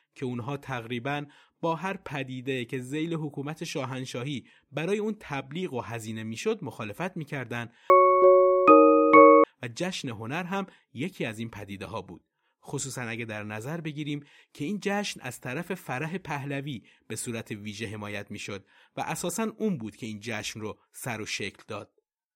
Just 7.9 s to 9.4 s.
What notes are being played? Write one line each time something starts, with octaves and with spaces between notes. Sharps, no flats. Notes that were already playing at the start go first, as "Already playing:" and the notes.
Already playing: F#4 C#5 C#6 C#7
F#4 C#5
D#4 A#4 C#5 D#6 D#7
D#4 A#4 C#5 C#6 C#7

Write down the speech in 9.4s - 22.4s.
و جشن هنر هم یکی از این پدیده ها بود. خصوصا اگه در نظر بگیریم که این جشن از طرف فرح پهلوی به صورت ویژه حمایت می‌شد و اساسا اون بود که این جشن رو سر و شکل داد.